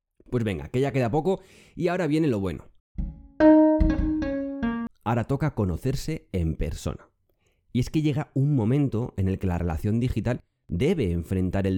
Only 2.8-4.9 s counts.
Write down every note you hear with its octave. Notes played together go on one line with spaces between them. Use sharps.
C#4
D#4
D#4
C#4
D#4
C#4
A#3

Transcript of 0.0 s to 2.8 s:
Pues venga, que ya queda poco y ahora viene lo bueno.